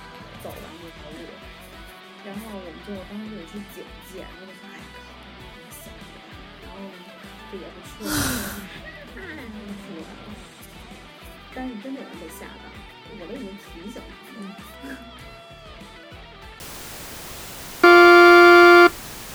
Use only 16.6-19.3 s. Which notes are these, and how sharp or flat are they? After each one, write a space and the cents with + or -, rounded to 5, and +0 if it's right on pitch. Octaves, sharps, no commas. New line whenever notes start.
F4 +0 D6 -20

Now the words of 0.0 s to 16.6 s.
走完这条路，然后我们就当时就有一些警戒，然后就说哎靠，别想了，然后呢这也不说太出来了，但是真的有人被吓到，我都已经提醒他们了。